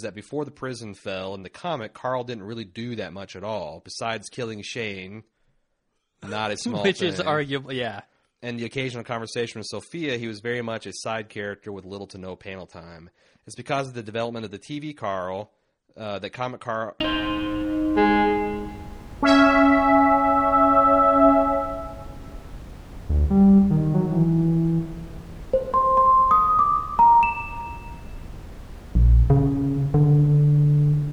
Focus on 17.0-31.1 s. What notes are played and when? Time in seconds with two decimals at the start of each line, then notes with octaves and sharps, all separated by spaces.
17.01 D#4 C5
17.96 G#3
19.22 C#4 E5
23.09 D2
23.30 G3
23.70 D#3
23.94 F#3
24.12 E3
25.53 C5
25.74 C6
25.97 C6
26.31 D#6
26.59 D6
26.99 A#5
27.23 E7
28.95 A#1
29.30 C#3
29.94 D3